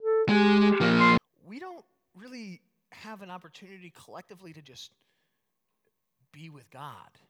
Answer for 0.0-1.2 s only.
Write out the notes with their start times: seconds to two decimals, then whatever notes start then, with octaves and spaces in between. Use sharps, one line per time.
0.01 A4
0.29 G#3 G4
0.81 F3 A#3
1.00 C6